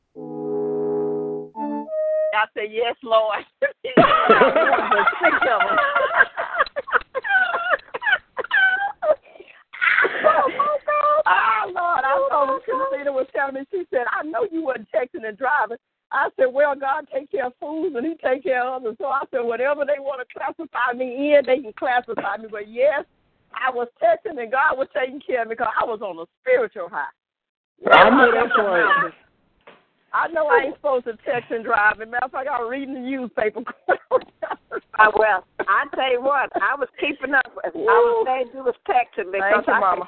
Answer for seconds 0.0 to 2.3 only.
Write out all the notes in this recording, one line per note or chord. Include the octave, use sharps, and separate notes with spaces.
D#3 B3 D#4 G#4
A3 D4 A5
D#5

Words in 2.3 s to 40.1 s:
I said, yes, Lord. He said, I want the six of them. Ah, Lord, I told Christina was telling me, she said, I know you wasn't texting and driving. I said, well, God take care of fools and he take care of others. So I said, whatever they want to classify me in, they can classify me. But yes, I was texting and God was taking care of me because I was on a spiritual high. I know that's right. I know I ain't supposed to text and drive. As a matter of fact, I was reading the newspaper. Uh, well, I tell you what, I was keeping up. I was saying you was texting because Thank you, I Mama.